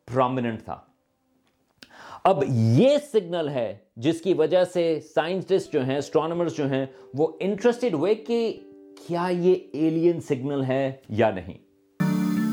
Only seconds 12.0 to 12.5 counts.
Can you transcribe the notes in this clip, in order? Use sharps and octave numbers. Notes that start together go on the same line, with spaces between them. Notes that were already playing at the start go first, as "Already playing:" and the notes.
Already playing: D#3 F#3 A3 D4
A3